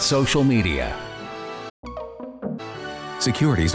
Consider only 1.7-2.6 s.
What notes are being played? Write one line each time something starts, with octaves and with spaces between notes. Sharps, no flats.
B1 B4 C#6
A#4 C5 D#5
B3 C4
D#3 E3 G3 G#3 A#3 C4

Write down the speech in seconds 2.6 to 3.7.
Securities